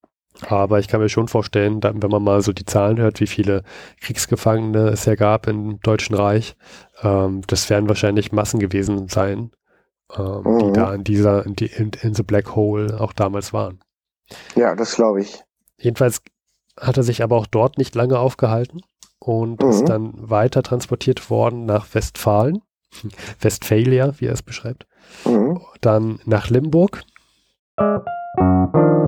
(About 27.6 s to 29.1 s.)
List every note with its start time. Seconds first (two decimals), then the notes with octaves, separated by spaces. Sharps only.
27.78 G#3 D5 E5
28.07 F5
28.38 F#2 F#4
28.74 D#3 F3 D4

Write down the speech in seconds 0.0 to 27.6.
Aber ich kann mir schon vorstellen, wenn man mal so die Zahlen hört, wie viele Kriegsgefangene es ja gab im Deutschen Reich, ähm, das werden wahrscheinlich Massen gewesen sein, ähm, mhm. die da in dieser, in, die, in, in the Black Hole auch damals waren. Ja, das glaube ich. Jedenfalls hat er sich aber auch dort nicht lange aufgehalten und mhm. ist dann weiter transportiert worden nach Westfalen, Westphalia, wie er es beschreibt. Mhm. Dann nach Limburg,